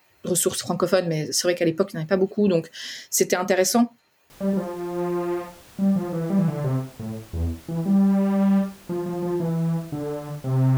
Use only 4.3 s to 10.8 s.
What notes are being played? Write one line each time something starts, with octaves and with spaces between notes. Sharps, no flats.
G3
G3
F3
G3
F3
E3
G3
E3
D3
C3
A2
E2
E3
G3
F3
F3
F3
E3
D3
C3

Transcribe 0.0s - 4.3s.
ressources francophones, mais c'est vrai qu'à l'époque, il n'y en avait pas beaucoup. Donc, c'était intéressant